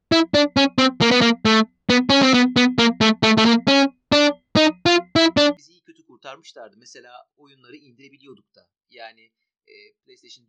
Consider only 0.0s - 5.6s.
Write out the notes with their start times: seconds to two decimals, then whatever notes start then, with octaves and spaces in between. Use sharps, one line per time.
0.12 E4
0.34 D4
0.57 C#4
0.78 C4
1.01 A#3
1.11 B3
1.21 A#3
1.45 A3
1.90 B3
2.10 C#4
2.22 C4
2.34 B3
2.56 B3
2.79 A#3
3.01 A3
3.23 A3
3.38 A3
3.45 A#3
3.68 C#4
4.12 D4
4.56 D#4
4.86 F4
5.16 E4
5.37 D4